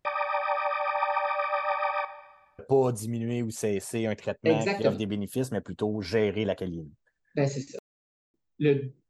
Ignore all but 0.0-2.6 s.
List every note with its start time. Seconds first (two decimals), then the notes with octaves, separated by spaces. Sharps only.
0.05 D5 G5 A5 A#5 D6 D#6